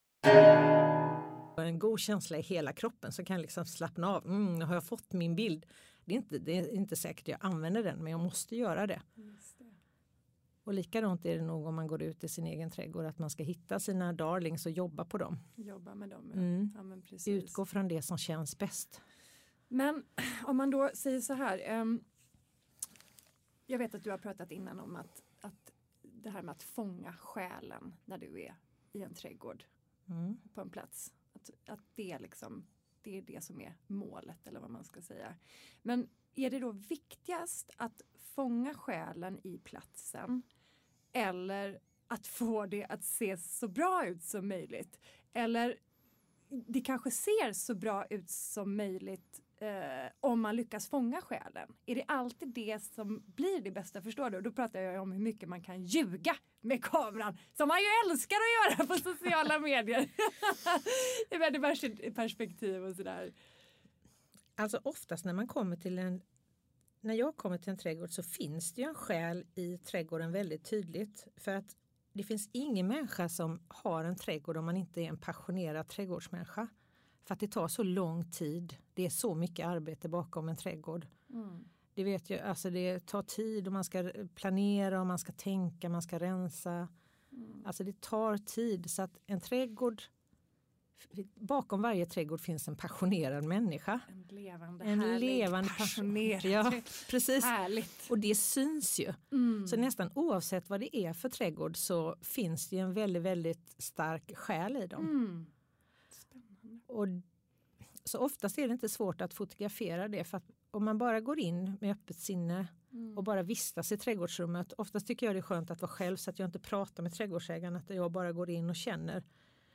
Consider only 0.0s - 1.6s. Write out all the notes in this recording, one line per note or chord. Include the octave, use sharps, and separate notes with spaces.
B2 D#3 D4 G#4 D#5 F5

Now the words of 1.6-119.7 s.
jag en god känsla i hela kroppen så kan jag liksom slappna av. Mm, har jag fått min bild? Det är, inte, det är inte säkert jag använder den men jag måste göra det. det. Och likadant är det nog om man går ut i sin egen trädgård att man ska hitta sina darlings och jobba på dem. Jobba med dem, mm. ja, Utgå från det som känns bäst. Men om man då säger så här. Um, jag vet att du har pratat innan om att, att det här med att fånga själen när du är i en trädgård mm. på en plats. Att, att det, liksom, det är det som är målet eller vad man ska säga. Men är det då viktigast att fånga själen i platsen eller att få det att se så bra ut som möjligt? Eller det kanske ser så bra ut som möjligt eh, om man lyckas fånga själen. Är det alltid det som blir det bästa? Förstår du? Då pratar jag om hur mycket man kan ljuga med kameran som man ju älskar att göra på sociala medier. I människoperspektiv och sådär. Alltså oftast när man kommer till en när jag kommer till en trädgård så finns det ju en själ i trädgården väldigt tydligt. För att det finns ingen människa som har en trädgård om man inte är en passionerad trädgårdsmänniska. För att det tar så lång tid. Det är så mycket arbete bakom en trädgård. Mm. Det vet jag, alltså det tar tid och man ska planera och man ska tänka, man ska rensa. Mm. Alltså det tar tid så att en trädgård Bakom varje trädgård finns en passionerad människa. En levande, en härlig, levande passionerad. Ja, precis. Härligt. Och det syns ju. Mm. Så nästan oavsett vad det är för trädgård så finns det en väldigt, väldigt stark själ i dem. Mm. Och, så oftast är det inte svårt att fotografera det för att om man bara går in med öppet sinne mm. och bara vistas i trädgårdsrummet. Oftast tycker jag det är skönt att vara själv så att jag inte pratar med trädgårdsägaren, att jag bara går in och känner